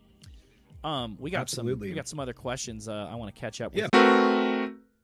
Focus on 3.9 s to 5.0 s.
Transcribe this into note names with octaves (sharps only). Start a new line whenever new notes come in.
A3 C4 F#4 A#4 B4